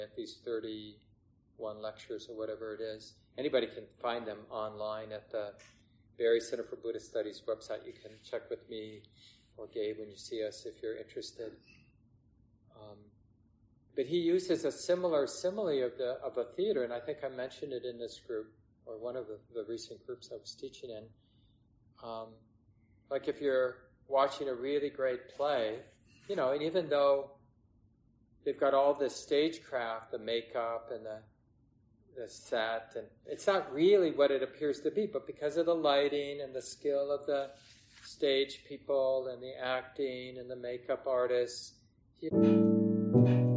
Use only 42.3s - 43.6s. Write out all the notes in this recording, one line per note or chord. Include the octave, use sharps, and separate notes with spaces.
A2 G3 D4 A4
B2 B3 D4 G4 B4